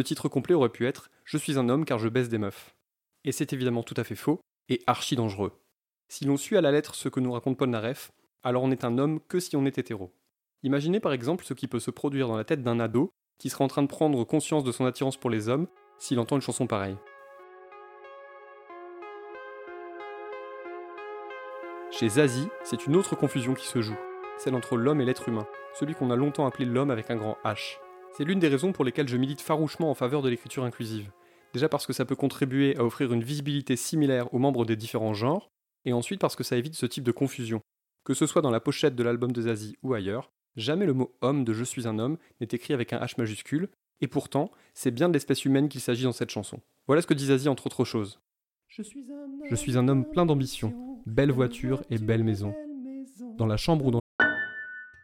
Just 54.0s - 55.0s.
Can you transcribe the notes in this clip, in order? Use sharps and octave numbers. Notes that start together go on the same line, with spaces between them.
F#6 A6